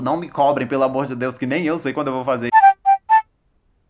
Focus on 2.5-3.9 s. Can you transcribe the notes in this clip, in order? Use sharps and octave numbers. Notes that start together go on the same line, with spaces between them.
A5
G5
G5
A5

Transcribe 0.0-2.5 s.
não me cobrem, pelo amor de Deus, que nem eu sei quando eu vou fazer